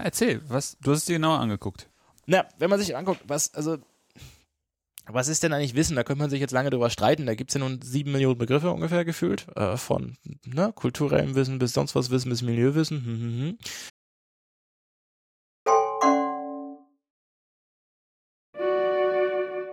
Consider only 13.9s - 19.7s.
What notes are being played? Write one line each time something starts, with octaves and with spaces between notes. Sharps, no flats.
A4 C#5 G5 G#5 C6
C#4 D5 F#5 C6 D6
F#4 D5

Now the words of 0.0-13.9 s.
erzähl, was, du hast es dir genauer angeguckt. Na, wenn man sich anguckt, was, also, was ist denn eigentlich Wissen? Da könnte man sich jetzt lange drüber streiten. Da gibt's ja nun sieben Millionen Begriffe ungefähr gefühlt, äh, von ne, kulturellem Wissen bis sonst was Wissen bis Milieuwissen. Hm, hm, hm.